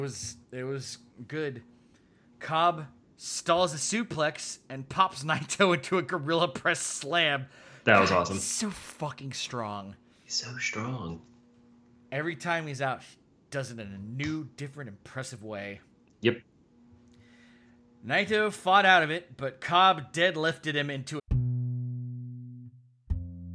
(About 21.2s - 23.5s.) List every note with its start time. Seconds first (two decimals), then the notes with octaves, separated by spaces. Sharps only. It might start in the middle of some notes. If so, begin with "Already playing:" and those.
21.31 B2
23.10 F2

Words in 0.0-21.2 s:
was it was good. Cobb stalls a suplex and pops Naito into a gorilla press slam. That was awesome. He's so fucking strong. He's so strong. Every time he's out, he does it in a new, different, impressive way. Yep. Naito fought out of it, but Cobb deadlifted him into